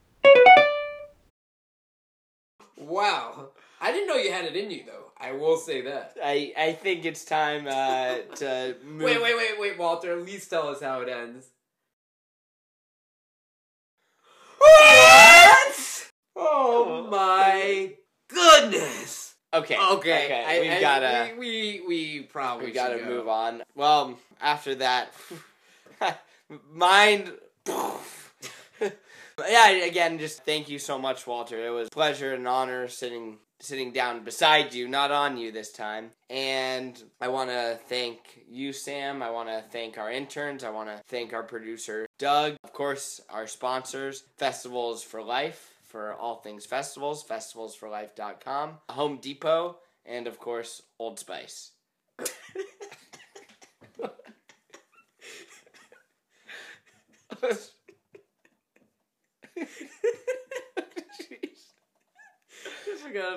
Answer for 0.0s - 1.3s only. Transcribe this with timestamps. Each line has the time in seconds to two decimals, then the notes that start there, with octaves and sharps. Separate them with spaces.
0.25 C#5
0.35 B4
0.46 F#5
0.57 D5